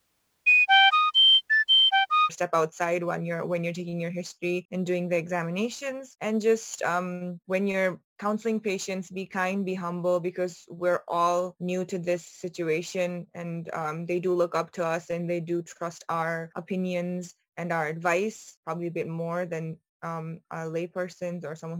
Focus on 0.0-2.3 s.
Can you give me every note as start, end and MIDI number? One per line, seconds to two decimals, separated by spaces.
0.46 0.64 99
0.69 0.89 79
0.92 1.09 87
1.15 1.37 103
1.50 1.62 93
1.69 1.88 103
1.92 2.04 79
2.10 2.25 87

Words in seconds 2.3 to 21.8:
step outside when you're when you're taking your history and doing the examinations. And just um, when you're counseling patients, be kind, be humble because we're all new to this situation and um, they do look up to us and they do trust our opinions and our advice probably a bit more than um, a layperson or someone